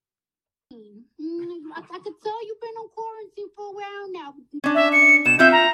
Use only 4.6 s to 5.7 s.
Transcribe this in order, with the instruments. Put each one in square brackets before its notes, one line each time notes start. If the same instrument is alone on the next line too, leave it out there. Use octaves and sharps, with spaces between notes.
[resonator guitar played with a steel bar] C#4 D4
[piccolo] E5
C#7
[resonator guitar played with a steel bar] B2 [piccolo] E7
[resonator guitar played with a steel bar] C4 F4 E5 [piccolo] G6
[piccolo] A#5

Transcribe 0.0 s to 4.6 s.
Mm, I, I could tell you've been on quarantine for a while now